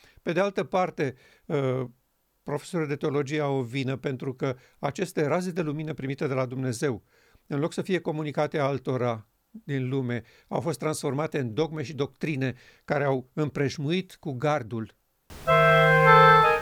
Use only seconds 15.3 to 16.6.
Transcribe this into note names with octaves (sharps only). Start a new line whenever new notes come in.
D#3 C5 E5
A4
A#4 D#5 G#5